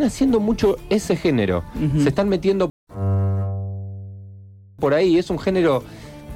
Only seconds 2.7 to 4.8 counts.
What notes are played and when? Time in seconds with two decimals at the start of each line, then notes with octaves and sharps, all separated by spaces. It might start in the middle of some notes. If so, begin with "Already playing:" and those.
2.92 G2